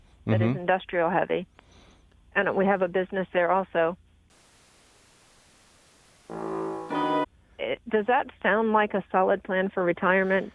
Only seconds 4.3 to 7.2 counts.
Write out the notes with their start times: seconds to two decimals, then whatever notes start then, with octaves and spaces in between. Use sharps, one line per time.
6.29 A1
6.90 D#3 D4 F#4 B4 D#5 B5